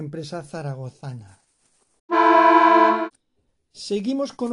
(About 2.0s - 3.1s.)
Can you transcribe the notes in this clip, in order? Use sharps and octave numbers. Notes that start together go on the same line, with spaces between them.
A3 E4 F4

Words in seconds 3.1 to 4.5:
Seguimos con